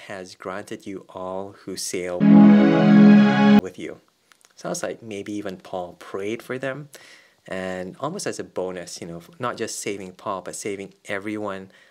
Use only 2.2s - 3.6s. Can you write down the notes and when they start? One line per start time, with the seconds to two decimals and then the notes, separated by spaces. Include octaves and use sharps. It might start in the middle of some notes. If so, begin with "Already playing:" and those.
Already playing: E3 G#3 C#4
2.33 F#5
2.69 C#3 G#3 C#4 G#5
3.07 F#5